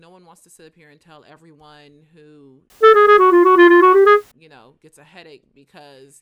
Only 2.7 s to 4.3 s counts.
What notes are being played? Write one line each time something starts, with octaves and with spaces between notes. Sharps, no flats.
A4
G#4
G#4
F#4
F4
F#4
F4
F4
F#4
G4
G#4